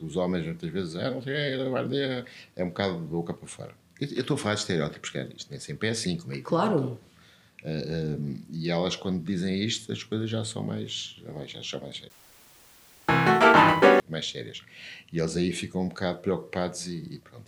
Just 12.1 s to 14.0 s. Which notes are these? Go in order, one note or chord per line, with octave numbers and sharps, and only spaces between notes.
C2 E3
A3 F#4
A#3 E4 G4 A4 A#4
G#1 G2 E3 D#4 A5 B5
B5
G3 B3 C#4 D4 F#4 C#5